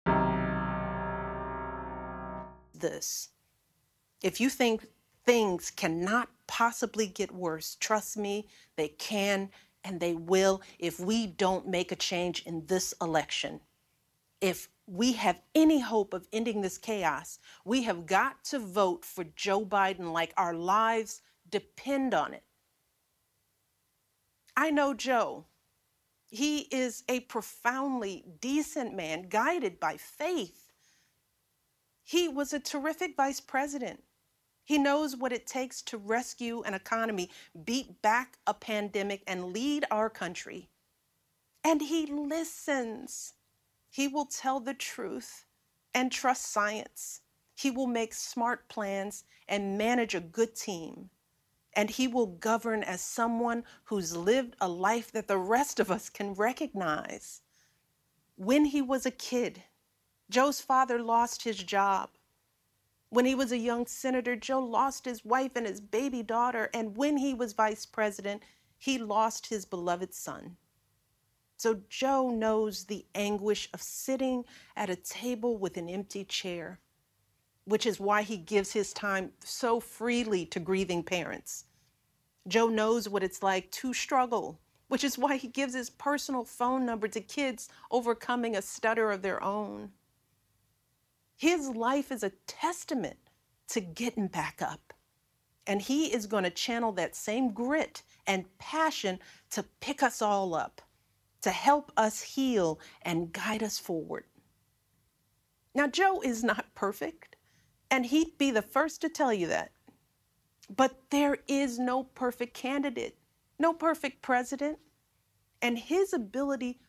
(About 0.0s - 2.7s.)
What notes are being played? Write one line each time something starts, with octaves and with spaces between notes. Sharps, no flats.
B1 C3 D#3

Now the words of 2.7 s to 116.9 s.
this. If you think things cannot possibly get worse, trust me, they can and they will if we don't make a change in this election. If we have any hope of ending this chaos, we have got to vote for Joe Biden like our lives depend on it. I know Joe. He is a profoundly decent man, guided by faith. He was a terrific vice president. He knows what it takes to rescue an economy, beat back a pandemic, and lead our country. And he listens. He will tell the truth and trust science. He will make smart plans and manage a good team. And he will govern as someone who's lived a life that the rest of us can recognize. When he was a kid, Joe's father lost his job. When he was a young senator, Joe lost his wife and his baby daughter. And when he was vice president, he lost his beloved son. So Joe knows the anguish of sitting at a table with an empty chair, which is why he gives his time so freely to grieving parents. Joe knows what it's like to struggle, which is why he gives his personal phone number to kids overcoming a stutter of their own. His life is a testament to getting back up. And he is going to channel that same grit and passion to pick us all up, to help us heal and guide us forward. Now, Joe is not perfect, and he'd be the first to tell you that. But there is no perfect candidate, no perfect president. And his ability